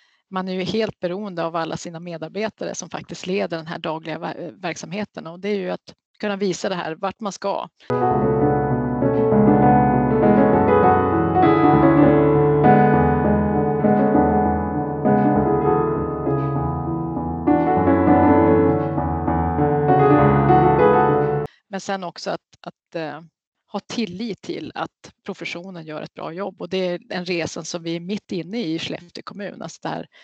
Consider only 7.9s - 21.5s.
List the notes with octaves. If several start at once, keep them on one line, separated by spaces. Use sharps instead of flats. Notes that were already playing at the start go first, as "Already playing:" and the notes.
Already playing: B2 G#4 B4
F#4 A4
C#2
A3 C#4
C#2 B3 D4
B2
B2 A3 C#4
A3
C#2 G#3
B3 D4
C#2 B3 D4
B2
A3
E3 G#3 B3
A3 C#4
F#2 F#4 A4
G#4 B4
F#2 F#4 A4
E3
F#4
D3 E4 G#4
D4 F#4
D2
C#4 E4
D4
D2 A3 C#4
D3
D3 G#3 B3
E2
E2 G#3
D3
A3
D3 G#3 B3
A3 C#4
E2 B3 D4
G#3 B3
E2
D3
C#3 G#3 B3
B3 D4
D2
E4 G#4
G#4
E3 F#4 A4
D2
C#3 E4 G#4
E2
E3
E2
E3 D4 F#4
F#4 A4
F#2
C#4 E4
F#2 B3 D4
D4
A3 C#4
E3
A3 C#4
D3
E2
E2
D3
C#3 F#4
G#4
D4 F#4
C#2
E3 F#4 A4
F#4 A4
C#2 G#4 B4
F#4 A4
D3